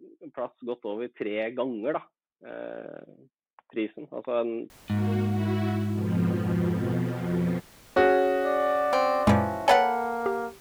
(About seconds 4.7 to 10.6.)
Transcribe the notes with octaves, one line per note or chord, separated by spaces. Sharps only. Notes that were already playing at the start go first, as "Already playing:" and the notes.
G#2 A#3 F#4
E4 F#4
F2 B2 F3
C#4 F#4 G#4
D5
C4
F#2 A#2 E3 F3 G#3
A#3 A4 B4 C#5 F#5 G5
G4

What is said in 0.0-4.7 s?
plass godt over tre ganger da, eh, prisen. Altså en